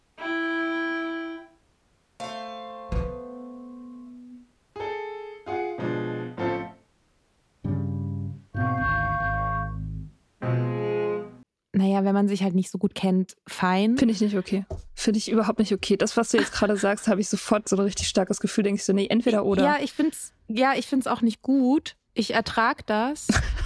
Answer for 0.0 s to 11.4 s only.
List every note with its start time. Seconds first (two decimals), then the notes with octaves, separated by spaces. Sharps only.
0.18 E4 G5
2.20 A3 C5 F5
2.92 B3
4.76 G#4 A4
5.46 F4 G#4 F#5
5.78 B2 F3 G#3 D4
6.37 A1 F3 A3 C4 A4 F5
7.64 G2 C#3 G3
8.54 G#2 B2 C4 F5 C#6 G6
8.78 G#1 D2
9.20 G#1
10.42 B2 F3 G#3 C4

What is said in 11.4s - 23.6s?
naja, wenn man sich halt nicht so gut kennt, fein. Finde ich nicht okay. Finde ich überhaupt nicht okay. Das, was du jetzt gerade sagst, habe ich sofort so ein richtig starkes Gefühl. Denke ich so, nee, entweder oder. Ja, ich finde es ja, ich find's auch nicht gut. Ich ertrag das.